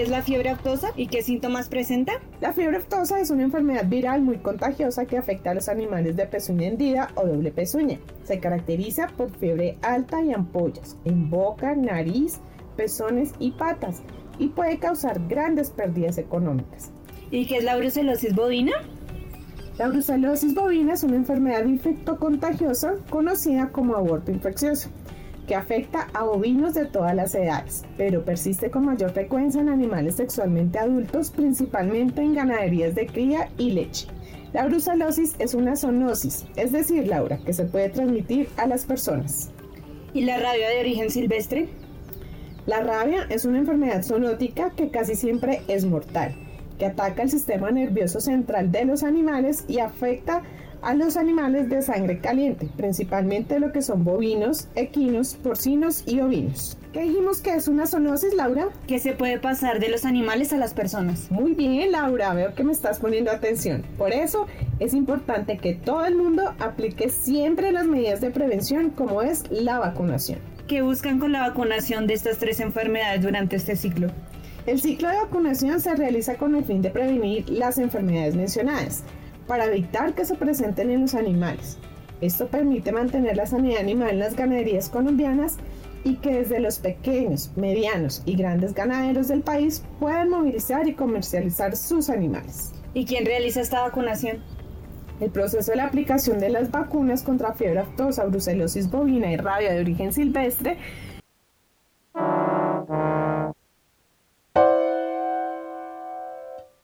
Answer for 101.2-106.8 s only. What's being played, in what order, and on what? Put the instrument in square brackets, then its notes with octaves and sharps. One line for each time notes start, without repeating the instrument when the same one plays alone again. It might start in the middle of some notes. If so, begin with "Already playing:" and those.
[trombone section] D#3 F3 F#3 D4 E4
D2 D#3
[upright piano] E4 C5 D5 F#5